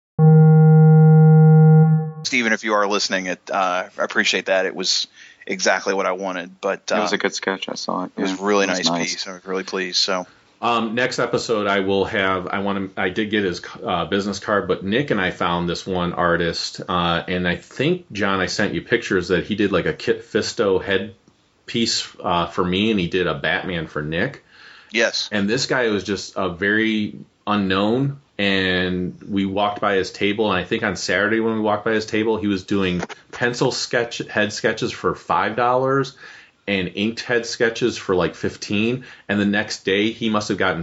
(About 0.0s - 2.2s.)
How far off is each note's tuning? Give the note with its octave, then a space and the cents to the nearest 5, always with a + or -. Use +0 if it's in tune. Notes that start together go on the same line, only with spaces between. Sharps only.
D#3 +15